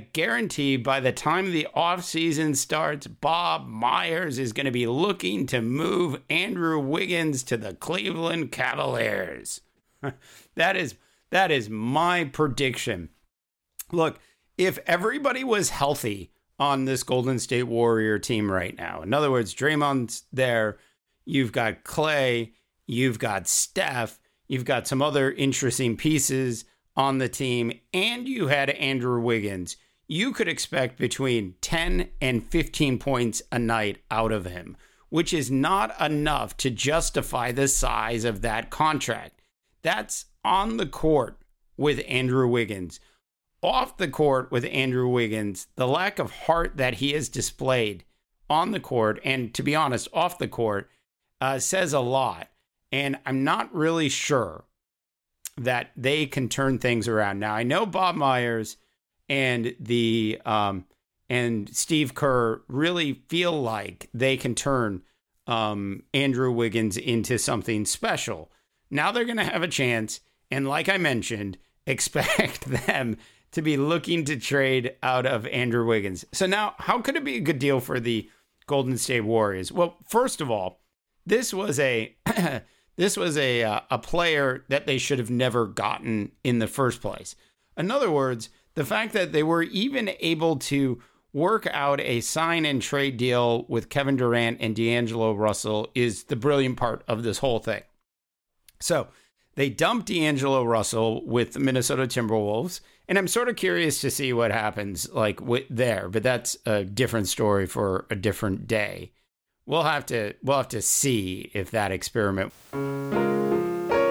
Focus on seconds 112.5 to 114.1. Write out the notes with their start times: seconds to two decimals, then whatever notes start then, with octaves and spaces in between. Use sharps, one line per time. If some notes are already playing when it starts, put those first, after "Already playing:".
112.73 C#3
113.12 G#3 F4 A#4
113.51 F3
113.89 C#4 A#4 C#5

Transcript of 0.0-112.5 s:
guarantee by the time the offseason starts, Bob Myers is going to be looking to move Andrew Wiggins to the Cleveland Cavaliers. that is that is my prediction. Look, if everybody was healthy on this Golden State Warrior team right now, in other words, Draymond's there, you've got Klay, you've got Steph, you've got some other interesting pieces on the team, and you had Andrew Wiggins, you could expect between 10 and 15 points a night out of him, which is not enough to justify the size of that contract. That's on the court with Andrew Wiggins off the court with Andrew Wiggins, the lack of heart that he has displayed on the court, and to be honest, off the court, uh, says a lot. And I'm not really sure that they can turn things around. Now, I know Bob Myers and the um, and Steve Kerr really feel like they can turn um, Andrew Wiggins into something special. Now they're going to have a chance, and like I mentioned, expect them to be looking to trade out of Andrew Wiggins. So now, how could it be a good deal for the Golden State Warriors? Well, first of all, this was a this was a uh, a player that they should have never gotten in the first place. In other words, the fact that they were even able to work out a sign and trade deal with Kevin Durant and D'Angelo Russell is the brilliant part of this whole thing. So they dumped D'Angelo Russell with the Minnesota Timberwolves, and I'm sort of curious to see what happens like with there, but that's a different story for a different day. We'll have to we'll have to see if that experiment